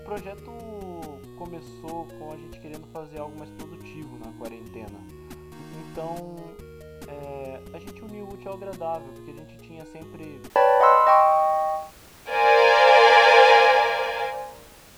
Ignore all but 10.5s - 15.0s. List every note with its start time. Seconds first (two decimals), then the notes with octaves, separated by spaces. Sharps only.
10.56 B4 C#5 D5 G5 A5 B5
10.80 D#5 F#5 B5 C6 E6
11.07 D#5 G5 C#6
12.30 A#4 C5 D5 F5 G#5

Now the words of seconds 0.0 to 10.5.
projeto começou com a gente querendo fazer algo mais produtivo na quarentena. Então é, a gente uniu o útil ao agradável, porque a gente tinha sempre